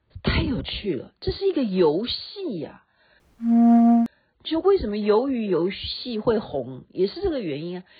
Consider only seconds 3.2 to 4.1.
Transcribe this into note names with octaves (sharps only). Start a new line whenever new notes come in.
A#3